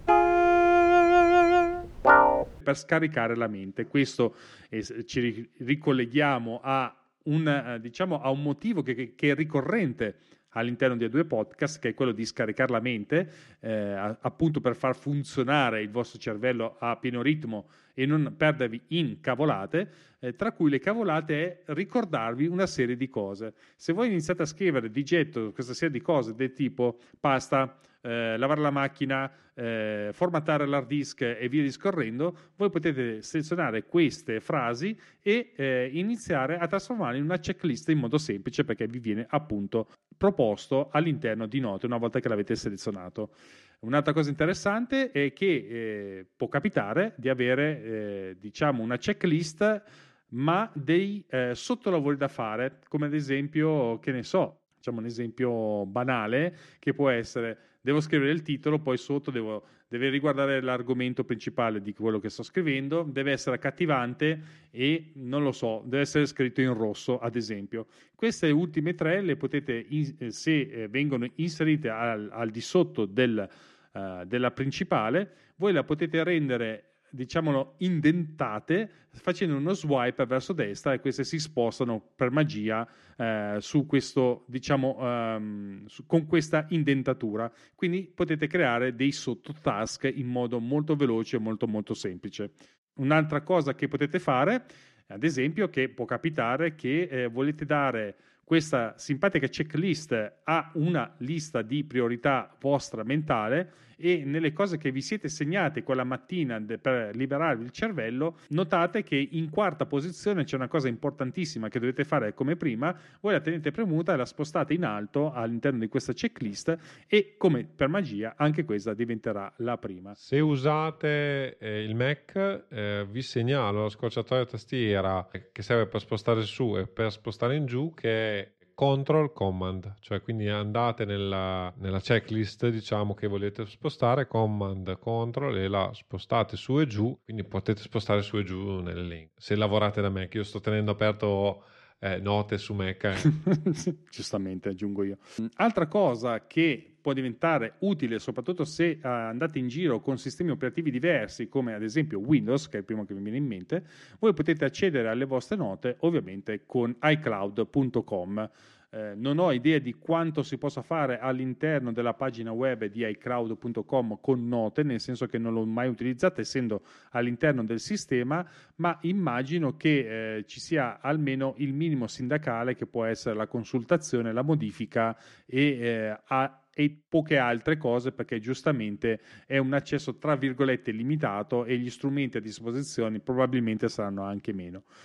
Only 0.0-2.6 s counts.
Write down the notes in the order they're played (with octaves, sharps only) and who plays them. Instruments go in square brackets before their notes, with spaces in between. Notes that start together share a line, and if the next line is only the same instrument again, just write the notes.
[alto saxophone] F4 [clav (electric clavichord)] G#4
[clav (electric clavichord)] C3 D4 A#4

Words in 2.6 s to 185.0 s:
per scaricare la mente. Questo eh, ci ricolleghiamo a un, eh, diciamo, a un motivo che, che è ricorrente all'interno dei due podcast, che è quello di scaricare la mente, eh, appunto per far funzionare il vostro cervello a pieno ritmo e non perdervi in cavolate, eh, tra cui le cavolate è ricordarvi una serie di cose. Se voi iniziate a scrivere di getto questa serie di cose del tipo pasta, eh, lavare la macchina, eh, formattare l'hard disk e via discorrendo, voi potete selezionare queste frasi e eh, iniziare a trasformarle in una checklist in modo semplice perché vi viene appunto proposto all'interno di note una volta che l'avete selezionato. Un'altra cosa interessante è che eh, può capitare di avere eh, diciamo una checklist ma dei eh, sottolavori da fare, come ad esempio, che ne so, Facciamo un esempio banale che può essere devo scrivere il titolo, poi sotto devo, deve riguardare l'argomento principale di quello che sto scrivendo, deve essere accattivante e non lo so, deve essere scritto in rosso, ad esempio. Queste ultime tre le potete, se eh, vengono inserite al, al di sotto del, uh, della principale, voi la potete rendere diciamolo, indentate facendo uno swipe verso destra e queste si spostano per magia eh, su questo, diciamo, um, su, con questa indentatura. Quindi potete creare dei sottotask in modo molto veloce e molto molto semplice. Un'altra cosa che potete fare, ad esempio, che può capitare che eh, volete dare questa simpatica checklist ha una lista di priorità vostra mentale e nelle cose che vi siete segnate quella mattina per liberarvi il cervello, notate che in quarta posizione c'è una cosa importantissima che dovete fare come prima, voi la tenete premuta e la spostate in alto all'interno di questa checklist e come per magia anche questa diventerà la prima. Se usate eh, il Mac eh, vi segnalo la scorciatoia tastiera che serve per spostare su e per spostare in giù che control command, cioè quindi andate nella, nella, checklist diciamo che volete spostare, command control e la spostate su e giù, quindi potete spostare su e giù nel link. Se lavorate da Mac, io sto tenendo aperto eh, note su Mac. Eh. Giustamente aggiungo io. Altra cosa che può diventare utile soprattutto se uh, andate in giro con sistemi operativi diversi come ad esempio Windows, che è il primo che mi viene in mente, voi potete accedere alle vostre note ovviamente con iCloud.com. Eh, non ho idea di quanto si possa fare all'interno della pagina web di iCloud.com con note, nel senso che non l'ho mai utilizzata essendo all'interno del sistema, ma immagino che eh, ci sia almeno il minimo sindacale che può essere la consultazione, la modifica e eh, a e poche altre cose perché giustamente è un accesso tra virgolette limitato e gli strumenti a disposizione probabilmente saranno anche meno.